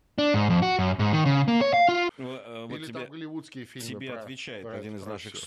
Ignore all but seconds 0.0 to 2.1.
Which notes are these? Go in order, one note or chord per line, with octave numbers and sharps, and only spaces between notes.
D4
G#2
F2
F#4
F#2
G#2
D#3
C#3
A#3
C#5
F5
F4